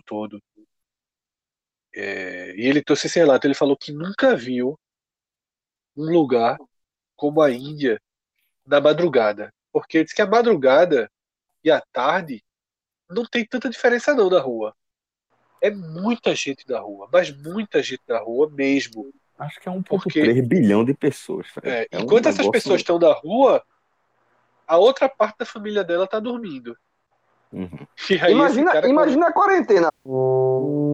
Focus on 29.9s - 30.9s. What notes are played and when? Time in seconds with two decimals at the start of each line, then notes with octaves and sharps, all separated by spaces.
30.08 C3
30.60 D3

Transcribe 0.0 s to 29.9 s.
todo. É, e ele trouxe esse relato. Ele falou que nunca viu um lugar como a Índia na madrugada, porque disse que a madrugada e a tarde não tem tanta diferença não na rua. É muita gente na rua, mas muita gente na rua mesmo. acho que é 1,3 Porque- bilhão de pessoas. Fred. É, É um enquanto essas negócio- pessoas estão na rua, a outra parte da família dela tá dormindo. Uhum. E aí Imagina, imagina a quarentena